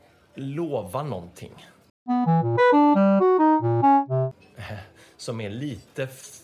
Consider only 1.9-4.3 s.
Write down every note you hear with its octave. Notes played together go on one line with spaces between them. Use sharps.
B3
E3
A#2
B4
D4
G3
F#4
D#4
A#2
C#4
C3